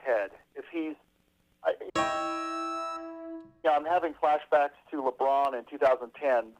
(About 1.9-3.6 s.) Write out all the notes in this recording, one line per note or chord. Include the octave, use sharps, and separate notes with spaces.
E4 C#5 D#5 G5 E6